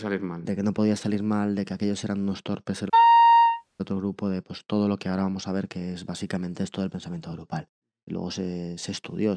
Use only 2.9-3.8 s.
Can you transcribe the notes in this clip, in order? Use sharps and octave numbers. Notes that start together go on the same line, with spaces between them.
A#5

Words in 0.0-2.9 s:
salir mal. de que no podía salir mal, de que aquellos eran unos torpes, el